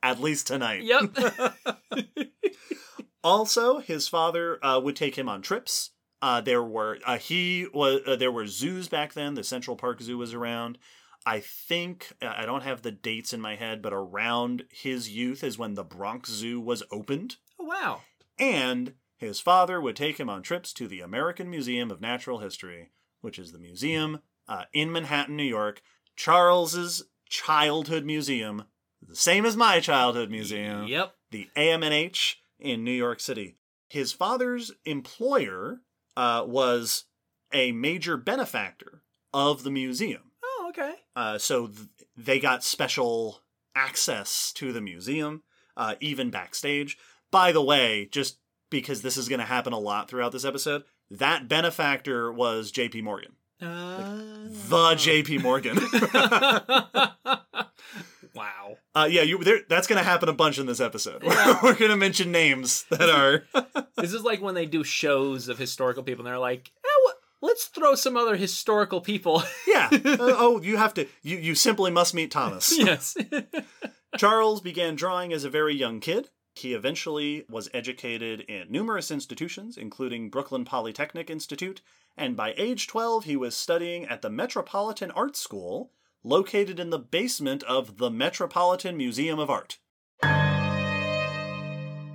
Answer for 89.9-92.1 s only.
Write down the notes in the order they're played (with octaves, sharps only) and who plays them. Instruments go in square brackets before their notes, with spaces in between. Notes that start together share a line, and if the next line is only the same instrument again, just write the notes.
[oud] G2 [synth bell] D3 [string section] C5 D#5 [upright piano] G#6